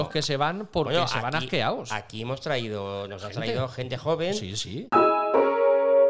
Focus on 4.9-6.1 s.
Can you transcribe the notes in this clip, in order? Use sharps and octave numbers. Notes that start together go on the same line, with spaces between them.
E4 G#4 D#5 G#5 E6
C#4 G#4 A#4 C#5